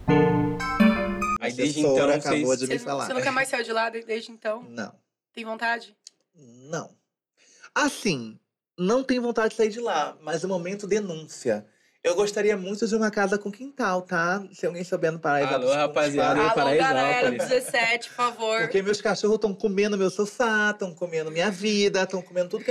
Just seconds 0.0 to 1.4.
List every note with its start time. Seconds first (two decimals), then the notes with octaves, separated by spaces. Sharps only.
0.08 B2 D3 F3 D4 A4 A#4
0.60 G5 C6 E6 G6 C#7
0.80 G3 A3 D5 A6 D7 D#7
0.96 G#3 F4
1.21 D#6 D7 D#7